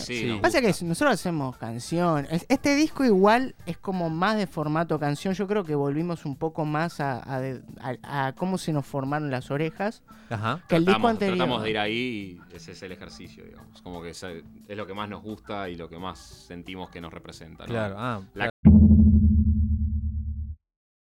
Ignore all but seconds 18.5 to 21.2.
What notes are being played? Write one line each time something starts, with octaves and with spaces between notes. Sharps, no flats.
D1 E2 G#3 A3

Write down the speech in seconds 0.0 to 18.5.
Sí, sí, nos Pasa que gusta. nosotros hacemos canción. Es- Este disco igual es como más de formato canción. Yo creo que volvimos un poco más a, a de- a- a cómo se nos formaron las orejas. Ajá. Que el disco anterior. tratamos de ir ahí y ese es el ejercicio, digamos. Como que es, es lo que más nos gusta y lo que más sentimos que nos representa. ¿no? Claro, ah, La claro.